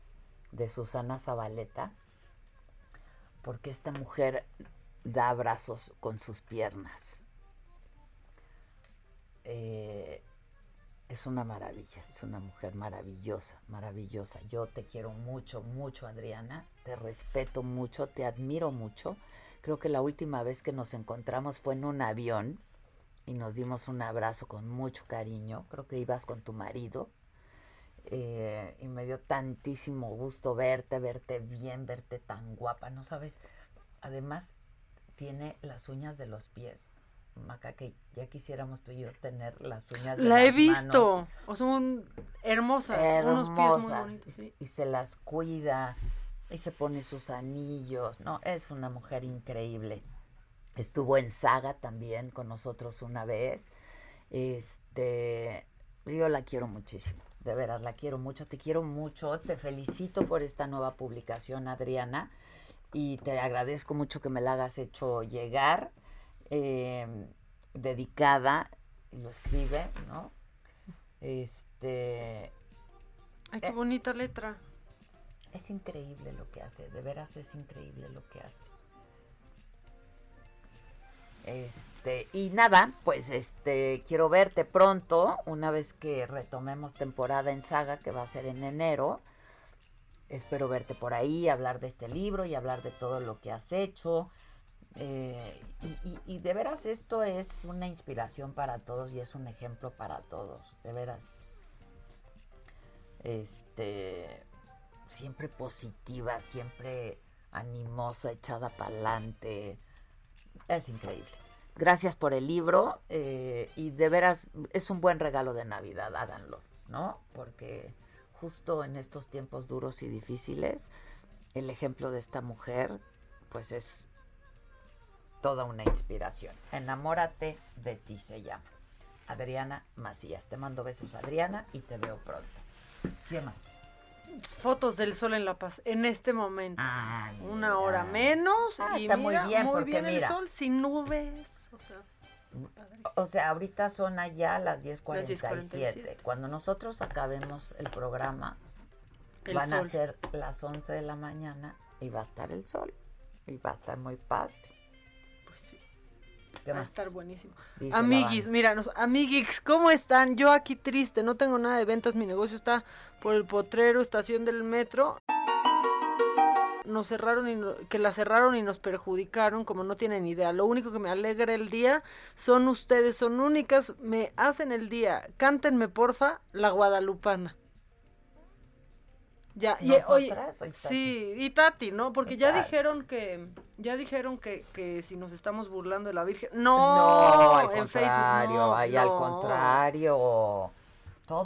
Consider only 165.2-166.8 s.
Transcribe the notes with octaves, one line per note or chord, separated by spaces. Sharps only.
D#4 A5
F#4 A#4 A#5
D#4 B5
F#4 A#4
D#4
F#4 A#4
D#4 G5
F#4 A#4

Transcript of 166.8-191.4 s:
nos cerraron y no- que la cerraron y nos perjudicaron, como no tienen idea. Lo único que me alegra el día son ustedes, son únicas, me hacen el día. Cántenme porfa la guadalupana. Ya, y, oye, ¿Nosotras o Itati? sí, y Tati, ¿no? Porque ya Tati. dijeron que, ya dijeron que, que si nos estamos burlando de la Virgen, no, No, al en Facebook, contrario, no, ay, al no. contrario. Todo